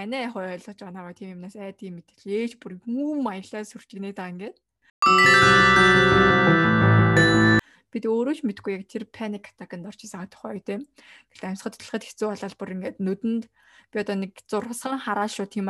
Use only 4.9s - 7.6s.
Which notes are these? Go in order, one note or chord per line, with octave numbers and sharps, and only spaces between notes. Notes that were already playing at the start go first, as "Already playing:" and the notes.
D6
F#3 E6
B6
C3 A6
G6
C2 F#6
C2
F#3 G6
C3
C2
C2
E3
A2
A1
A1
E3 A6
A2